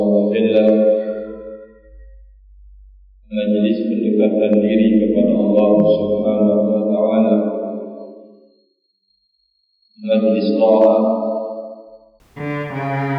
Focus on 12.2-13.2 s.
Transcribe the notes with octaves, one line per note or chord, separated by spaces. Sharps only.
D3
C#3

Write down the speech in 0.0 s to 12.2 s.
Jalla majlis pendekatan diri kepada Allah Subhanahu wa taala. Majlis ta'at